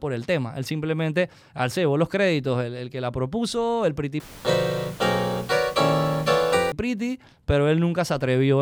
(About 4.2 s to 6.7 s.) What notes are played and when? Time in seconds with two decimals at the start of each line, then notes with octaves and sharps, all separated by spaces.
4.45 B2 D3 F3 D#4 C5 B5
5.00 B1 A#3 C4 D#4 G#4 A#4
5.49 F#4 A#4 B4 C#5 D5
5.76 A#1 D#3 C#4 E4 A4 D5
6.26 E3 B3 F4 A4 C#5 D5
6.53 F2 G4 B4 A#5 D6